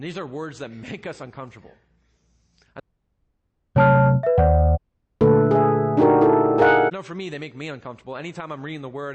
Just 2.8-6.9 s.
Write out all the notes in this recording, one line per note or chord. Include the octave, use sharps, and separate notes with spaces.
C3 F#3 A3 C#5 A5 F6
B4 E5
D#2 C5 D5 F#5
A#2 D3 A3 A4 B4
G#4 E5
D4 D#4 F#4 G4 A#4
E4 A4
G#4 A#4 D#5 F5 F#5